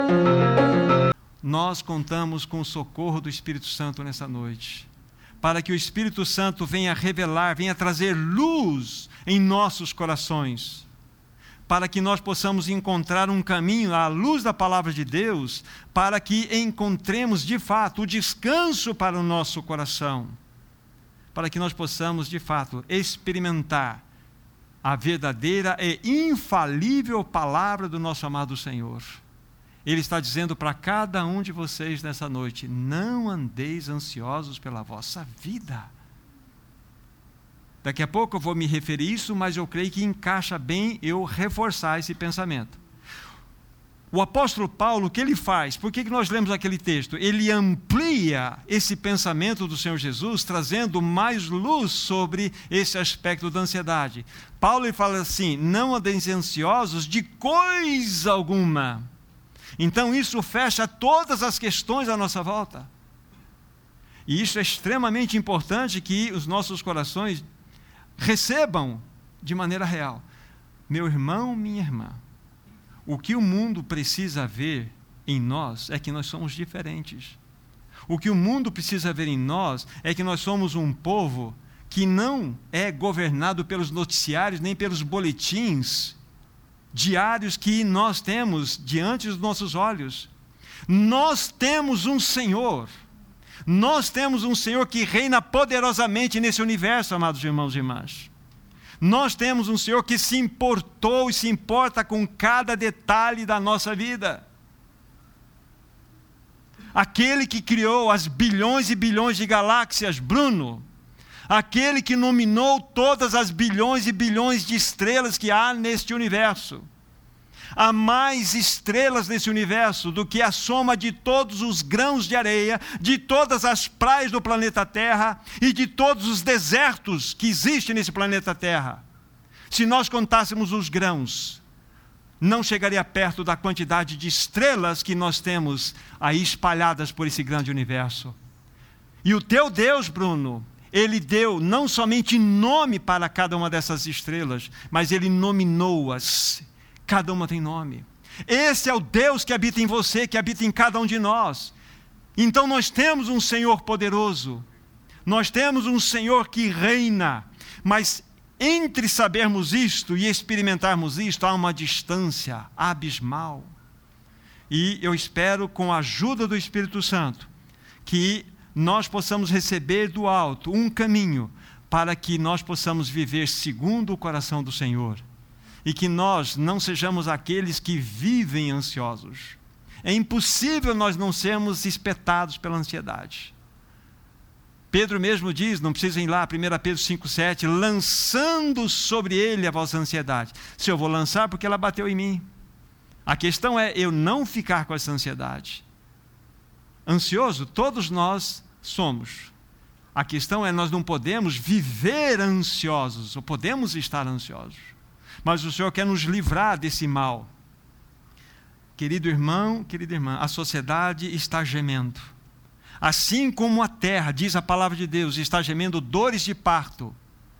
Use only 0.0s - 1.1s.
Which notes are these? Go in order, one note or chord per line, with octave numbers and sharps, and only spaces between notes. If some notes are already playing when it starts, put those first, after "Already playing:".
Already playing: C#4
F3
C3
A#3
C#4
F3
C3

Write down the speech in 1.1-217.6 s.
nós contamos com o socorro do Espírito Santo nessa noite, para que o Espírito Santo venha revelar, venha trazer luz em nossos corações para que nós possamos encontrar um caminho à luz da palavra de Deus, para que encontremos de fato o descanso para o nosso coração, para que nós possamos de fato experimentar a verdadeira e infalível palavra do nosso amado Senhor. Ele está dizendo para cada um de vocês nessa noite: não andeis ansiosos pela vossa vida. Daqui a pouco eu vou me referir a isso, mas eu creio que encaixa bem eu reforçar esse pensamento. O apóstolo Paulo, o que ele faz? Por que nós lemos aquele texto? Ele amplia esse pensamento do Senhor Jesus, trazendo mais luz sobre esse aspecto da ansiedade. Paulo ele fala assim: não andeis ansiosos de coisa alguma. Então isso fecha todas as questões à nossa volta. E isso é extremamente importante que os nossos corações recebam de maneira real. Meu irmão, minha irmã, o que o mundo precisa ver em nós é que nós somos diferentes. O que o mundo precisa ver em nós é que nós somos um povo que não é governado pelos noticiários nem pelos boletins diários que nós temos diante dos nossos olhos. Nós temos um Senhor. Nós temos um Senhor que reina poderosamente nesse universo, amados irmãos e irmãs. Nós temos um Senhor que se importou e se importa com cada detalhe da nossa vida. Aquele que criou as bilhões e bilhões de galáxias, Bruno, aquele que nominou todas as bilhões e bilhões de estrelas que há neste universo. Há mais estrelas nesse universo do que a soma de todos os grãos de areia, de todas as praias do planeta Terra e de todos os desertos que existem nesse planeta Terra. Se nós contássemos os grãos, não chegaria perto da quantidade de estrelas que nós temos aí espalhadas por esse grande universo. E o teu Deus, Bruno, ele deu não somente nome para cada uma dessas estrelas, mas ele nominou-as. Cada uma tem nome. Esse é o Deus que habita em você, que habita em cada um de nós. Então nós temos um Senhor poderoso, nós temos um Senhor que reina, mas entre sabermos isto e experimentarmos isto há uma distância abismal. E eu espero, com a ajuda do Espírito Santo, que nós possamos receber do alto um caminho para que nós possamos viver segundo o coração do Senhor e que nós não sejamos aqueles que vivem ansiosos. É impossível nós não sermos espetados pela ansiedade. Pedro mesmo diz, não precisem ir lá, 1 Pedro 5,7, lançando sobre ele a vossa ansiedade. Se eu vou lançar, porque ela bateu em mim. A questão é eu não ficar com essa ansiedade. Ansioso, todos nós somos. A questão é nós não podemos viver ansiosos, ou podemos estar ansiosos. Mas o Senhor quer nos livrar desse mal. Querido irmão, querida irmã, a sociedade está gemendo. Assim como a terra, diz a palavra de Deus, está gemendo dores de parto.